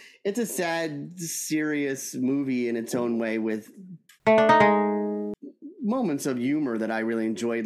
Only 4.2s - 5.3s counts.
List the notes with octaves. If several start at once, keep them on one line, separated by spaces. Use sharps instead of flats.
A3
D4
D#4
G#3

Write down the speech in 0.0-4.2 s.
it's a sad, serious movie in its own way with